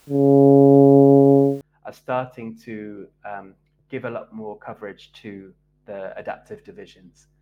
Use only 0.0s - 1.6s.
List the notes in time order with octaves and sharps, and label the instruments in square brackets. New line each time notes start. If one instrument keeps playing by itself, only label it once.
[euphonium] C#3